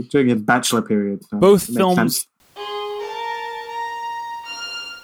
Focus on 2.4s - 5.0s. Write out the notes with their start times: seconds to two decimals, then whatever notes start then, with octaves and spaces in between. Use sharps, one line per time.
2.56 G#4 C6
2.99 A#4 A5
3.68 A#5
4.45 F6